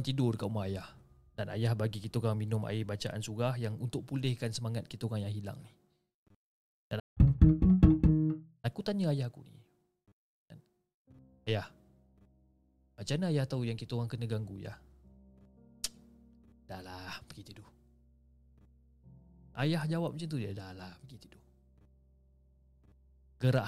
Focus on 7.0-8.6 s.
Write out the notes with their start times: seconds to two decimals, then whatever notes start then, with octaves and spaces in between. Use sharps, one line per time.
7.20 C#3
7.41 D#3
7.62 F#3
7.83 D#3
8.03 D#3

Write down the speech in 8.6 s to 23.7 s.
aku tanya ayah aku ni. Ayah, macam mana ayah tahu yang kita orang kena ganggu ya? Dah lah, pergi tidur. Ayah jawab macam tu dia, dah lah, pergi tidur. Gerak